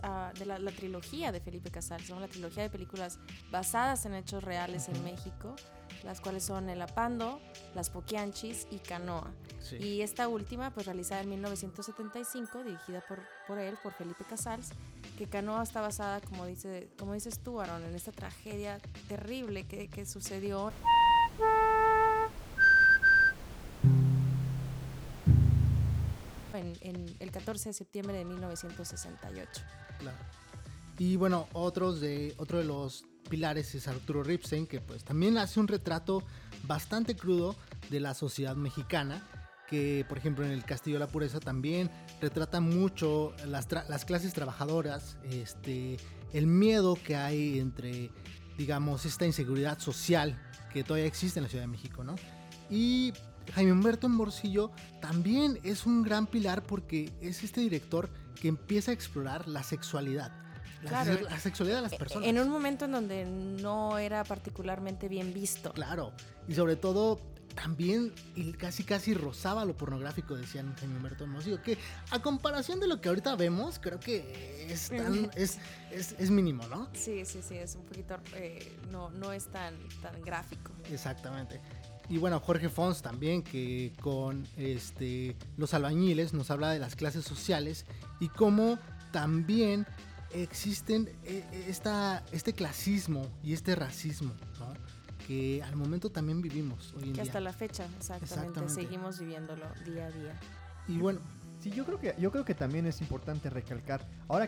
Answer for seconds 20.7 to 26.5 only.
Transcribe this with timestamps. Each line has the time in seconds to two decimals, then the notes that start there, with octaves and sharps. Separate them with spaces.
20.85 A#5
21.38 A4
22.58 G6
23.02 G6
23.84 C3 E3
25.26 D#2 G#2 C3 E3